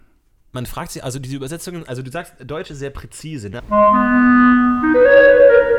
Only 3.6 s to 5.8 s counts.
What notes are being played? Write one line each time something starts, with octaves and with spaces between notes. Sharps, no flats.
G#3
B3
D#4
B4
C#5
C#5
B4
B4
A#4
A#4